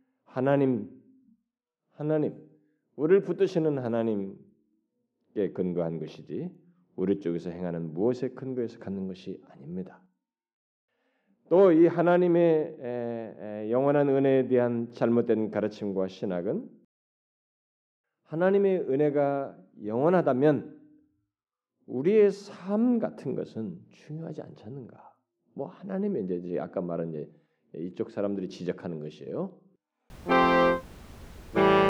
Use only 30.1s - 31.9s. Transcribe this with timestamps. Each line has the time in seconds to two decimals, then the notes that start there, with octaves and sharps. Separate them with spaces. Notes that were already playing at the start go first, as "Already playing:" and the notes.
30.26 F3 A3 C4 G4 C5
31.55 A2 E3 G3